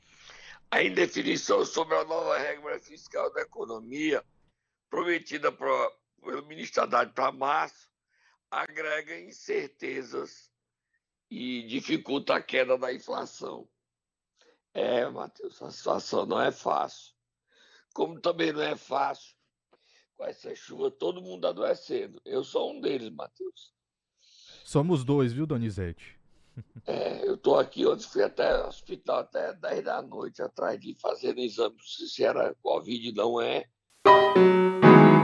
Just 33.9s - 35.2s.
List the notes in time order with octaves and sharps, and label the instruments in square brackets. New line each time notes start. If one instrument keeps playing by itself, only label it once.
[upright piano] G4 D#5 B5
F#3
D#3 E3 F#3 G#3 B3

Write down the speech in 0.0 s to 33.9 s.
A indefinição sobre a nova regra fiscal da economia prometida pro, pelo ministro Haddad para março, agrega incertezas e dificulta a queda da inflação. É, Matheus, a situação não é fácil. Como também não é fácil com essa chuva, todo mundo adoecendo. Eu sou um deles, Matheus. Somos dois, viu, Donizete? É, eu estou aqui, ontem fui até o hospital até 10 da noite atrás de fazer exame se era Covid, não é